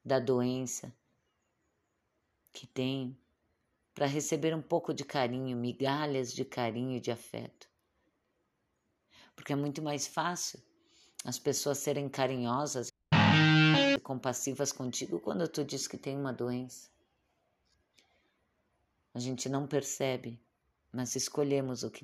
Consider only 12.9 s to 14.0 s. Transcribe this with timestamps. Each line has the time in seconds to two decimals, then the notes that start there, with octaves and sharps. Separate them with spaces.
13.12 E2 G#2
13.31 D#3
13.74 C#4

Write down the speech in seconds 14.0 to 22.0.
e compassivas contigo quando tu diz que tem uma doença. A gente não percebe, mas escolhemos o que